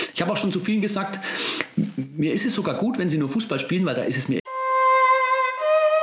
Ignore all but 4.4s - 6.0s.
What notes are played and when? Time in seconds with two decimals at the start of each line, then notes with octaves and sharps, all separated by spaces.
4.52 C5
5.60 D#5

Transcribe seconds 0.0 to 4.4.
ich habe auch schon zu vielen gesagt, mir ist es sogar gut, wenn sie nur Fußball spielen, weil da ist es mir